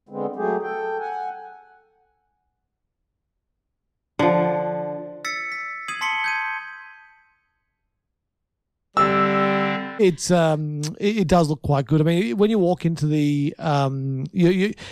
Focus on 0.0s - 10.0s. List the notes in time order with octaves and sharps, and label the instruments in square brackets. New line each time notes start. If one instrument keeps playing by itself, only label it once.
[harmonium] D3 G#3 B3 C4
F#3 A3 G4 G#4
A4 G5
F#5 G#5
[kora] D3 F3
[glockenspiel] E6 A6 B6 C#7
B6
D#6 G#6 C7 D#7 F#7
A5 C6 B6 C#7 G7
G6 G#6 D#7
[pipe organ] D3 C4 [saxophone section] G3 [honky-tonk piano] E6